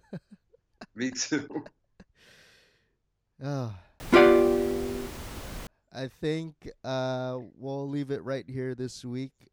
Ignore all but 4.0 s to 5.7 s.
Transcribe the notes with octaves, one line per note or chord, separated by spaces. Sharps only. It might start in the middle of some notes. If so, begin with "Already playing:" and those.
B3 F4 G4 D5 F#5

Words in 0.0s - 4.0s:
Me too. Oh,